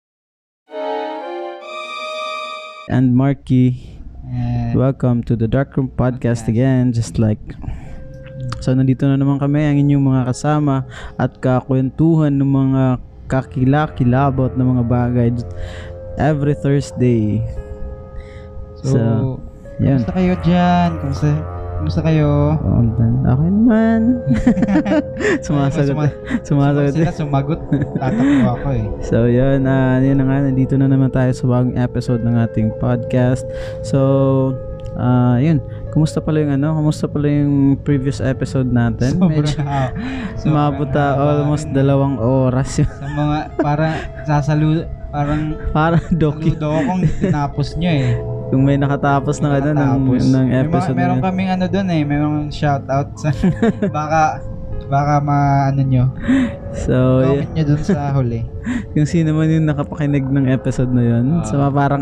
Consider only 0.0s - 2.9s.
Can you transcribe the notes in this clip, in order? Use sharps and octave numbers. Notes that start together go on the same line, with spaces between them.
C#4 D#4 A4 D#5 F#5
F4 C5 D5 G5
D#5 D6 D#6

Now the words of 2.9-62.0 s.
and Marky. And Welcome to the Darkroom Podcast Podcast. again. Just like So nandito na naman kami ang inyong mga kasama at kakwentuhan ng mga kakilakilabot ng mga bagay every Thursday. so, So, yan. kumusta kayo dyan? Kumusta, kumusta kayo? Oh, okay naman. sumasagot. Suma- sumasagot. Sila sumagot. Tatakbo ako eh. So, yun. ah yun na nga. Nandito na naman tayo sa bagong episode ng ating podcast. So, ah yun. Kumusta pala yung ano? Kumusta pala yung previous episode natin? Sobrang Medyo ha- sobrang umabot ta haba. almost dalawang oras yun. Sa mga, para sasalu, parang Parang doki. saludo ako kung tinapos nyo eh. Kung may nakatapos ng ano ng, ng May episode meron na yun. kaming ano doon eh, may mga shoutout sa baka baka ma ano nyo. So, yun. Comment nyo doon sa huli. Kung sino man yung nakapakinig ng episode na yun. Ah. so, parang